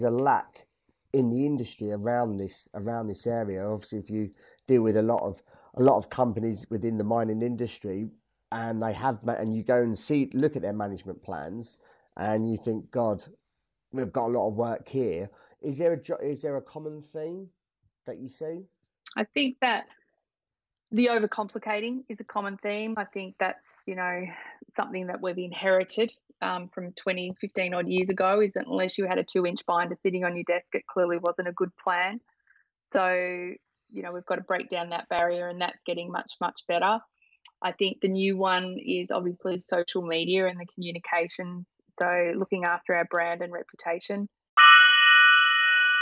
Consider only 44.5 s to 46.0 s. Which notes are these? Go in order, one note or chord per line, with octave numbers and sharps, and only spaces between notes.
D6 E6 F#6 A#6 D#7 F#7